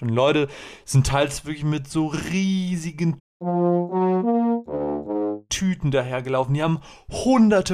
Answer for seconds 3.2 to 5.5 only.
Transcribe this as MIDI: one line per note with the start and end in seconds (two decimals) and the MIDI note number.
3.42 3.82 53
3.90 4.16 54
4.23 4.54 58
4.67 4.96 38
5.06 5.31 44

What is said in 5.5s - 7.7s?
Tüten dahergelaufen. Die haben hunderte